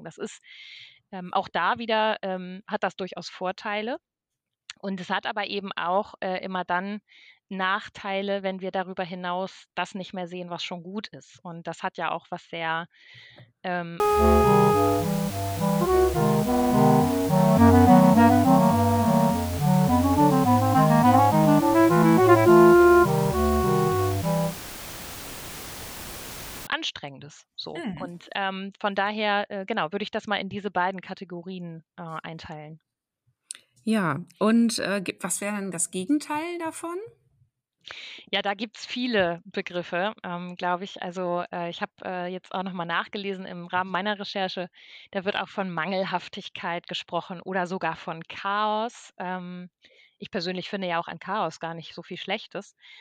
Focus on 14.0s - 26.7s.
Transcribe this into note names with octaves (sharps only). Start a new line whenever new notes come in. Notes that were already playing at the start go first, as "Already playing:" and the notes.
Already playing: G#4
D2
C3 D#3 G3
G2
E3 G3
G2
E3 G3
F4
C#2 F#4
C3 D#3 G#3 F4
C#2 B3
C3 D#3 G#3
F#2
D#3 F#3 A3
F#2 A#3
B3
D#3 F#3 A3 B3
B3
G2 A#3
B3
D#3 F#3 A3 C4
A#3
G2
D#3 F#3 A3
F2
D3 F#3
F2 B3
C#4
D3 F#3 D4
C4
G#2 B3
C4
D#3 G#3 C4
A#3
G#2 B3
C4
C#4
D#3 G#3 D#4
D4
A2 D4
E4
E3 A3 F4
E4
A2 F#4
F4
E4
E3 A3 F4
D2
C3 D#3 G3
D2 F#4
C3 D#3 G3
G2
E3 G3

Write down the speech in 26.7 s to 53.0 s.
Anstrengendes. So. Mhm. Und ähm, von daher, äh, genau, würde ich das mal in diese beiden Kategorien äh, einteilen. Ja, und äh, was wäre dann das Gegenteil davon? Ja, da gibt's viele Begriffe, ähm, glaube ich. Also äh, ich habe äh, jetzt auch nochmal nachgelesen im Rahmen meiner Recherche. Da wird auch von Mangelhaftigkeit gesprochen oder sogar von Chaos. Ähm, ich persönlich finde ja auch an Chaos gar nicht so viel Schlechtes.